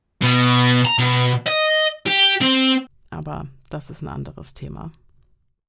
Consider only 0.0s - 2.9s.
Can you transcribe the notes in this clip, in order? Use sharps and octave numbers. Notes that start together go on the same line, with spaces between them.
B2
A#5
B2
D#5
G4
C4